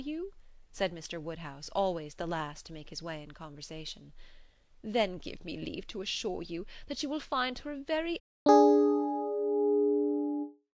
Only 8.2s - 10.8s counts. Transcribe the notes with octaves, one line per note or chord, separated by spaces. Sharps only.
D4 G#4